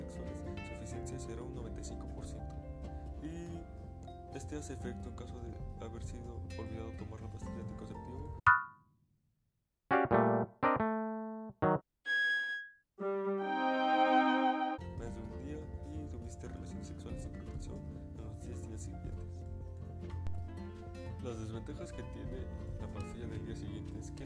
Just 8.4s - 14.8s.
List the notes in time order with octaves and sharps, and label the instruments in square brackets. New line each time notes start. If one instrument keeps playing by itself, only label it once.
[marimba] B5 C#6 D#6 F6 F#6 A6
[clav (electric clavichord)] C#4 F#4 G4 D5 F5
A#2 G3 A3
C4 D4 A#4 D5 D#5
A3
D#3 F#3
[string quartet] G#6
[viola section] G3
C4 D#4 G5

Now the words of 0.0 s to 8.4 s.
sexuales, su eficiencia será un 95%. Y este hace efecto en caso de haber sido olvidado tomar la pastilla anticonceptiva